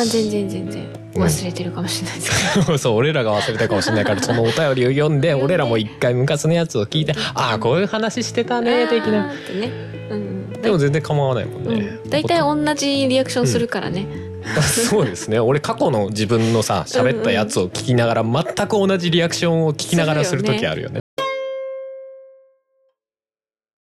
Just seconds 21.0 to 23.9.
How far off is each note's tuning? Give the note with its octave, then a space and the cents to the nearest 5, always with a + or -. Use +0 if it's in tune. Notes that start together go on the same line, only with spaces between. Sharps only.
C5 +25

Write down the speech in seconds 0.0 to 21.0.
あ全然全然。忘れてるかもしれないです。けど、そう俺らが忘れたかもしれないからそのお便りを読んで俺らも一回昔のやつを聞いてああこういう話してたね的あなねうんうんでも全然構わないもんね。うん、大体同じリアクションするからね、そうですね。俺過去の自分のさ喋ったやつを聞きながら全く同じリアクションを聞きながらする時あるよね。